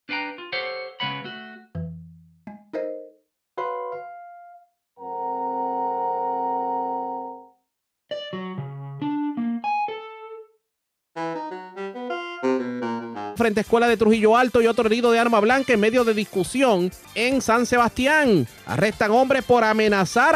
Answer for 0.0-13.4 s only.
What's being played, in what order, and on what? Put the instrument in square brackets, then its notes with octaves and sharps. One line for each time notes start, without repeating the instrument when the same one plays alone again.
[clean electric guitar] D4 B4 F5 G5 A#5
F4
G4 A4 C5 C#5 F5 F#5
C#3 G#3 B4 C#5 F#5 B5
A3 F#4
[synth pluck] F2 E3
G#3
D#4 A4 A#4 C5 D#5
[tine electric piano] F#4 B4 C#5 F5 B5 C6
F5
[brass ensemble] F2 G#3 C4 A#4 F#5 A#5
[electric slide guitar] D5
F#3
C#3
D4
A#3
G#5
A4
[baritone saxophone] E3
D#4
F#3
G3
B3
F4
C3
B2
A#2
A#2
G#2